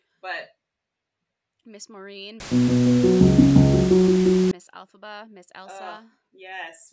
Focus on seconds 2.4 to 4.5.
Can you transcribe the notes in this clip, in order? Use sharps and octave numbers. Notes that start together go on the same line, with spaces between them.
B2
B2
B3
F#3
C#2
C#3
C#2
F#3
F#3
F#3
F#3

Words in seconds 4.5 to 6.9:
Miss Elphaba, Miss Elsa. Oh, yes,